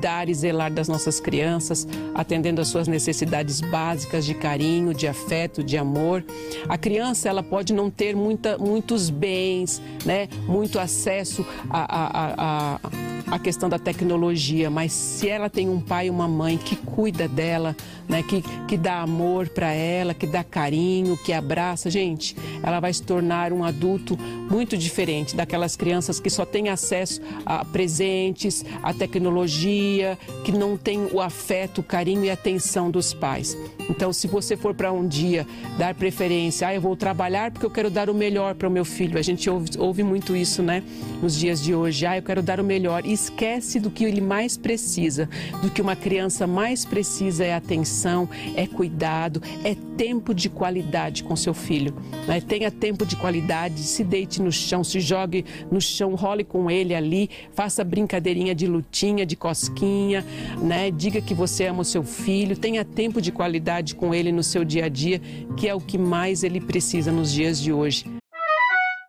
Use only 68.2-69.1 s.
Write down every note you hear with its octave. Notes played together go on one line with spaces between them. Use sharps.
E5
D#5
B5
F#5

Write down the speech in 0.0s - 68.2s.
e zelar das nossas crianças, atendendo às suas necessidades básicas de carinho, de afeto, de amor. A criança ela pode não ter muita, muitos bens, né, muito acesso a, a, a, a questão da tecnologia, mas se ela tem um pai e uma mãe que cuida dela, né, que, que dá amor para ela, que dá carinho, que abraça, gente, ela vai se tornar um adulto muito diferente daquelas crianças que só têm acesso a presentes, a tecnologia, que não tem o afeto, o carinho e a atenção dos pais. Então, se você for para um dia dar preferência, ah, eu vou trabalhar porque eu quero dar o melhor para o meu filho. A gente ouve, ouve muito isso, né? Nos dias de hoje, ah, eu quero dar o melhor. E esquece do que ele mais precisa, do que uma criança mais precisa é atenção, é cuidado, é tempo de qualidade com seu filho. Né? Tenha tempo de qualidade, se deite no chão, se jogue no chão, role com ele ali, faça brincadeirinha de lutinha, de cosquinha, né? Diga que você ama o seu filho, tenha tempo de qualidade com ele no seu dia a dia, que é o que mais ele precisa nos dias de hoje.